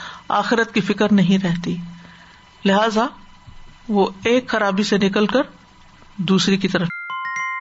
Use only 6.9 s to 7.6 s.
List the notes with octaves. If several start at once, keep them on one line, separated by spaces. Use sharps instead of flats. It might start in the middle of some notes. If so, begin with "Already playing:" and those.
Already playing: F6 C7
C6
A#6
C6 C7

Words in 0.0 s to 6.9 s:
آخرت کی فکر نہیں رہتی۔ لہذا وہ ایک خرابی سے نکل کر دوسری کی طرف